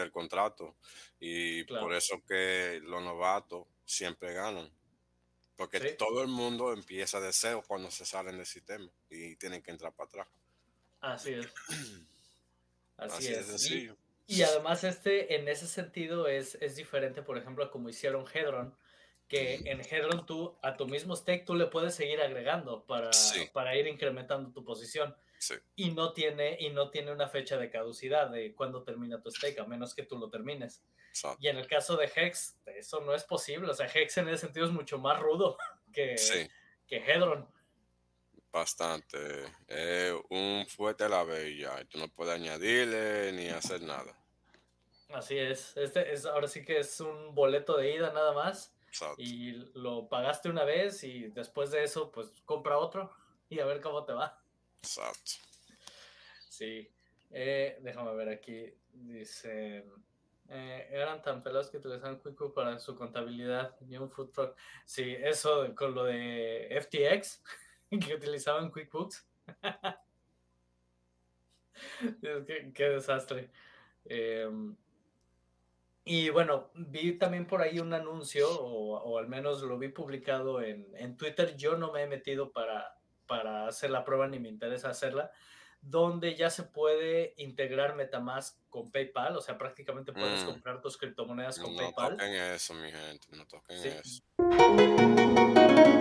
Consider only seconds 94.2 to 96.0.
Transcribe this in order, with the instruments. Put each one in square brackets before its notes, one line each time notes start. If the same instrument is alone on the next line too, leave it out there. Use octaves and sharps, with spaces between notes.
[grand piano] F4
[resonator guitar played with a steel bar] F#4 A#4
[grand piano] G#3
[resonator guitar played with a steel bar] G#4 B4
[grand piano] A#2 [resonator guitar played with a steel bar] F#4 A#4
[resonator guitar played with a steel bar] F#4 A#4
[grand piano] B3
[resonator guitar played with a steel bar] F#4 A#4
[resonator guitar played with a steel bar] D#4 F#4 [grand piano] F4
[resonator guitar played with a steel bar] C#4
D#4
C#4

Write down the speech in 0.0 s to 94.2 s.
del contrato y por eso que los novatos siempre ganan, porque todo el mundo empieza de cero cuando se salen del sistema y tienen que entrar para atrás. Así es. Así, es. Y, además este, en ese sentido, es, es diferente, por ejemplo, a como hicieron Hedron, que en Hedron tú a tu mismo stake tú le puedes seguir agregando para, para ir incrementando tu posición. Y, no tiene, y no tiene una fecha de caducidad de cuándo termina tu stake, a menos que tú lo termines. Y en el caso de Hex, eso no es posible. O sea, Hex en ese sentido es mucho más rudo que, que Hedron. Bastante. un fuerte a la bella. Tú no puedes añadirle ni hacer nada. Así es. Este es. Ahora sí que es un boleto de ida nada más y lo pagaste una vez y después de eso, pues compra otro y a ver cómo te va. Exacto. Sí. Eh, déjame ver aquí. Dice. Eh, eran tan pelados que utilizaban QuickBooks para su contabilidad y un food. Sí, eso con lo de FTX, que utilizaban QuickBooks. qué, desastre. Eh, y bueno, vi también por ahí un anuncio, o, al menos lo vi publicado en, en, Twitter. Yo no me he metido para, para hacer la prueba ni me interesa hacerla, donde ya se puede integrar Metamask con PayPal, o sea, prácticamente puedes mm. comprar tus criptomonedas con PayPal. No toquen eso, mi gente, no toquen eso.